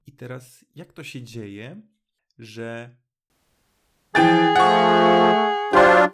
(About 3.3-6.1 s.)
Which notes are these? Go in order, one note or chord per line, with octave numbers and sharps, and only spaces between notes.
E3 F3 G#4 G5 A6
F3 A3 F#5 C#6
F#3 D4 F4 G4 C5 C6